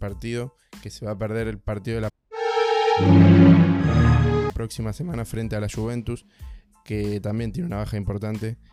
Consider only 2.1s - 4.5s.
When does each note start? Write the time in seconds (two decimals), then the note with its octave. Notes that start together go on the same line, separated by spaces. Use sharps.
2.30 A4 A#4 G5 G#5
2.96 G2 E3 F3 C#4
3.77 D#2 A#2 D3 D#6 G#6
4.16 G#4